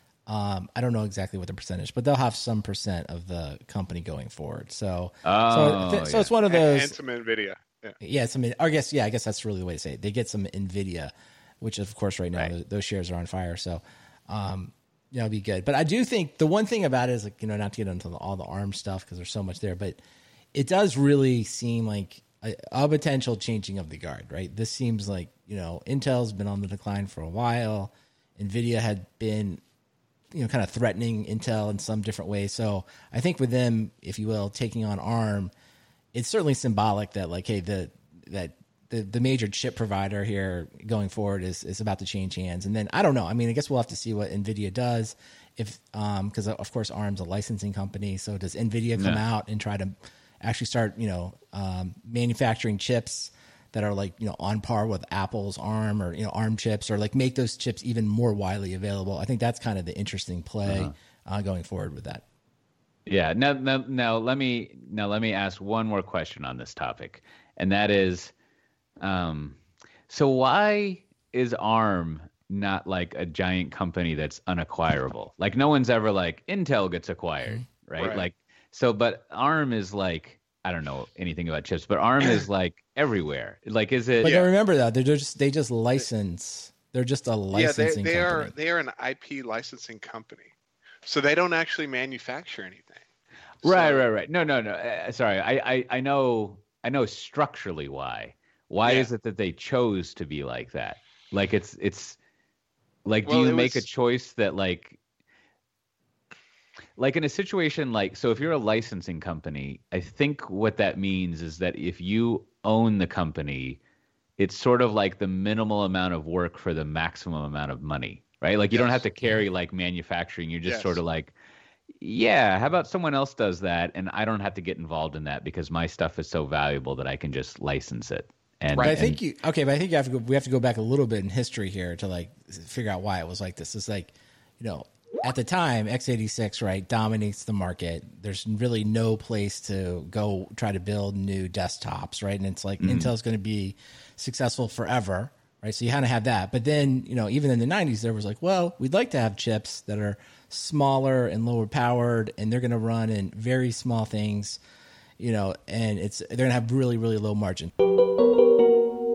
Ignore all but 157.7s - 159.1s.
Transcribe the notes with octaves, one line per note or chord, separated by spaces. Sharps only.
F#3 G4 B4
G4 B4
B3 A#4 C#5
A#4
G4 B4
A#3 F#4 A#4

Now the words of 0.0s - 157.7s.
Um, I don't know exactly what the percentage, but they'll have some percent of the company going forward. So, oh, so, so it's one of those. And, and some Nvidia. Yeah. yeah, some. I guess yeah, I guess that's really the way to say it. They get some Nvidia, which of course right now right. those shares are on fire. So, um, you know, it'll be good. But I do think the one thing about it is like you know not to get into all the ARM stuff because there's so much there, but it does really seem like a, a, potential changing of the guard. Right? This seems like you know Intel's been on the decline for a while. Nvidia had been you know kind of threatening Intel in some different ways. So I think with them, if you will, taking on ARM it's certainly symbolic that like, hey, the that the, the major chip provider here going forward is is about to change hands. And then I don't know. I mean, I guess we'll have to see what Nvidia does. If um because of course ARM's a licensing company, so does Nvidia come yeah. out and try to actually start you know um, manufacturing chips that are like you know on par with Apple's ARM or you know ARM chips or like make those chips even more widely available. I think that's kind of the interesting play uh-huh. uh, going forward with that. Yeah. Now, now, now, let me now let me ask one more question on this topic, and that is, um, so why is ARM not like a giant company that's unacquirable? Like no one's ever like Intel gets acquired, mm-hmm. right? right? Like so, but ARM is like I don't know anything about chips, but ARM is like everywhere. Like, is it? But yeah. remember that they're just they just license. They're just a licensing. Yeah, they, they are they are an IP licensing company. So they don't actually manufacture anything. Right, so, right, right. No, no, no. Uh, sorry, I, I, I know, I know structurally why. Why yeah. is it that they chose to be like that? Like it's, it's, like, well, do you make was... a choice that like, like in a situation like, so if you're a licensing company, I think what that means is that if you own the company, it's sort of like the minimal amount of work for the maximum amount of money, right? Like you yes. don't have to carry like manufacturing. You're just yes. sort of like yeah, how about someone else does that and I don't have to get involved in that because my stuff is so valuable that I can just license it. And, right. I think and, you okay, but I think you have to go, we have to go back a little bit in history here to like figure out why it was like this. It's like, you know, at the time, x86 right dominates the market. There's really no place to go try to build new desktops, right? And it's like mm-hmm. Intel's going to be successful forever, right? So you kind of have that. But then, you know, even in the 90s, there was like, well, we'd like to have chips that are smaller and lower powered, and they're going to run in very small things, you know, and it's they're going to have really really low margin.